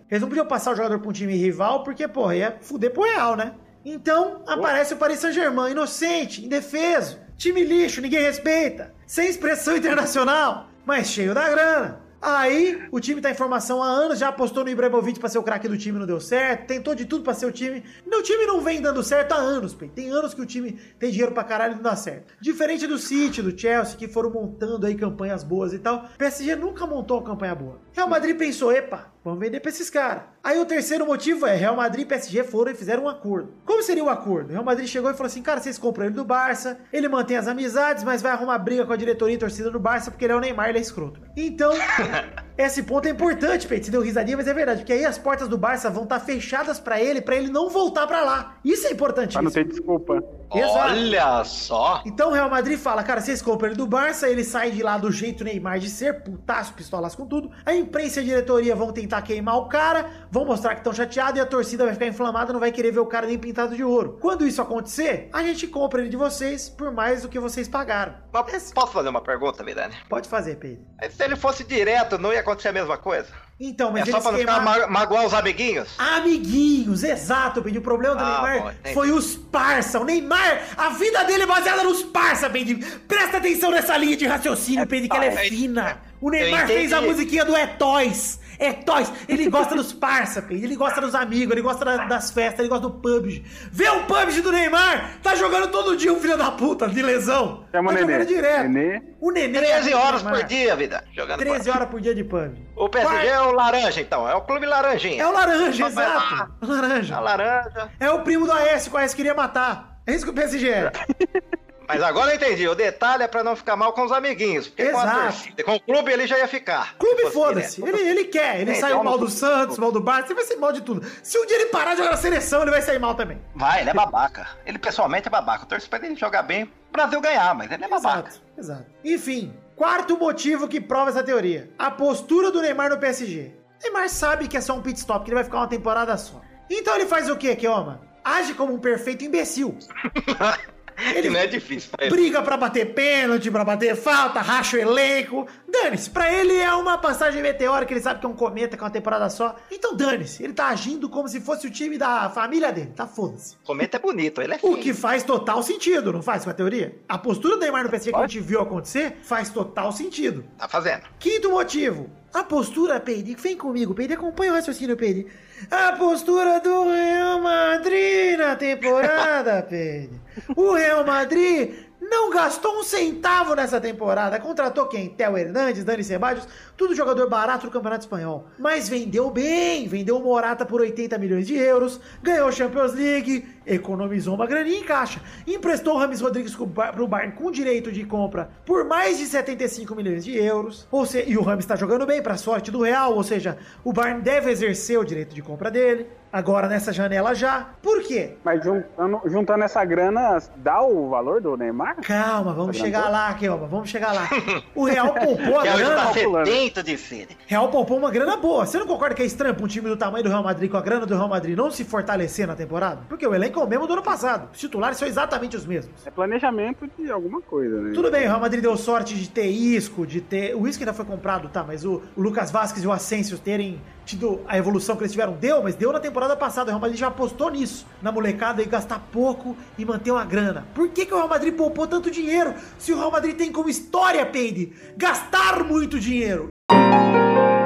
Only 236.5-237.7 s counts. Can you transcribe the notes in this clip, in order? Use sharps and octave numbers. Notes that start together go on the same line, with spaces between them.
A#2 G3 C4 A#5
G#5
A#4
C5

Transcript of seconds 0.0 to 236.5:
Eles não podiam passar o jogador pra um time rival, porque, porra, ia fuder pro Real, né? Então, aparece o Paris Saint-Germain, inocente, indefeso, time lixo, ninguém respeita, sem expressão internacional, mas cheio da grana. Aí o time tá em formação há anos, já apostou no Ibrahimovic pra ser o craque do time, não deu certo. Tentou de tudo pra ser o time. O time não vem dando certo há anos, Pei. Tem anos que o time tem dinheiro pra caralho e não dá certo. Diferente do City, do Chelsea, que foram montando aí campanhas boas e tal. PSG nunca montou uma campanha boa. Real Madrid pensou, epa, vamos vender pra esses caras. Aí o terceiro motivo é, Real Madrid e PSG foram e fizeram um acordo. Como seria o acordo? Real Madrid chegou e falou assim, cara, vocês compram ele do Barça, ele mantém as amizades, mas vai arrumar briga com a diretoria e torcida do Barça, porque ele é o Neymar, ele é escroto. Então, esse ponto é importante, Peito. Você deu risadinha, mas é verdade, porque aí as portas do Barça vão estar fechadas pra ele, pra ele não voltar pra lá. Isso é importante. Pra não ter desculpa. Olha só. Então o Real Madrid fala, cara, vocês compram ele do Barça, ele sai de lá do jeito Neymar de ser, putaço, pistolas com tudo. A imprensa e a diretoria vão tentar queimar o cara, vão mostrar que estão chateados e a torcida vai ficar inflamada, não vai querer ver o cara nem pintado de ouro. Quando isso acontecer, a gente compra ele de vocês por mais do que vocês pagaram. Mas posso fazer uma pergunta, Vidani? Pode fazer, Pedro. Se ele fosse direto, não ia acontecer a mesma coisa? Então, mas é só pra não ficar ma magoar os amiguinhos? Amiguinhos, exato, Pendi. O problema do Ah, bom, Neymar entendi. foi os parça. O Neymar, a vida dele é baseada nos parça, Pendi. Presta atenção nessa linha de raciocínio, Pendi, que ela é fina. O Neymar fez a musiquinha do É Toys. É Toys. Ele gosta dos parça. Ele gosta dos amigos, ele gosta da- das festas, ele gosta do PUBG. Vê o PUBG do Neymar. Tá jogando todo dia, um filho da puta, de lesão. Chama tá o Nenê. jogando direto. Nenê. O Nenê. 13 é horas por dia, vida. Jogando 13 bola. horas por dia de PUBG. O PSG é o laranja, então. É o clube laranjinha. É o laranja, exato. Laranja. A laranja. É o primo do Aécio que o Aécio queria matar. É isso que o PSG é. Mas agora eu entendi. O detalhe é pra não ficar mal com os amiguinhos. Porque com, Exato. torcida, com o clube ele já ia ficar. Clube, foda-se. direto. Ele, ele quer. Ele É, saiu então mal do Santos, mal do Barça. Ele vai sair mal de tudo. Se um dia ele parar de jogar na seleção, ele vai sair mal também. Vai, ele é babaca. Ele pessoalmente é babaca. Eu torço pra ele jogar bem, o Brasil ganhar, mas ele é babaca. Exato, exato. Enfim, quarto motivo que prova essa teoria. A postura do Neymar no PSG. Neymar sabe que é só um pit stop, que ele vai ficar uma temporada só. Então ele faz o quê, Keoma? Age como um perfeito imbecil. Ele não é difícil pra ele. Briga pra bater pênalti, pra bater falta, racha o elenco. Dane-se, pra ele é uma passagem meteórica, ele sabe que é um cometa, que é uma temporada só. Então dane-se, ele tá agindo como se fosse o time da família dele, tá foda-se. Cometa é bonito, ele é O feio. que faz total sentido, não faz com a teoria? A postura do Neymar no PSG que a gente viu acontecer faz total sentido. Tá fazendo. Quinto motivo. A postura, Peide, vem comigo, Peide, acompanha o raciocínio, Peide. A postura do Real Madrid na temporada, Peide. O Real Madrid não gastou um centavo nessa temporada. Contratou quem? Theo Hernandes, Dani Ceballos, tudo jogador barato do Campeonato Espanhol. Mas vendeu bem, vendeu o Morata por 80 milhões de euros, ganhou a Champions League, economizou uma graninha em caixa, emprestou o Rames Rodrigues pro Bayern com direito de compra por mais de 75 milhões de euros. Ou seja, e o Rames está jogando bem para sorte do Real, ou seja, o Bayern deve exercer o direito de compra dele. Agora nessa janela já. Por quê? Mas juntando, juntando essa grana, dá o valor do Neymar? Calma, vamos Tá chegar lá, Kelma, vamos chegar lá. O Real poupou a hoje grana. tá de sede. Real poupou uma grana boa. Você não concorda que é estranho pra um time do tamanho do Real Madrid com a grana do Real Madrid não se fortalecer na temporada? Porque o elenco é o mesmo do ano passado. Os titulares são exatamente os mesmos. É planejamento de alguma coisa, né? Tudo bem, o Real Madrid deu sorte de ter Isco, de ter. O Isco ainda foi comprado, tá? Mas o, o Lucas Vasquez e o Asensio terem tido a evolução que eles tiveram. Deu, mas deu na temporada passada. O Real Madrid já apostou nisso. Na molecada e gastar pouco e manter uma grana. Por que, que o Real Madrid poupou tanto dinheiro? Se o Real Madrid tem como história, Peide, gastar muito dinheiro.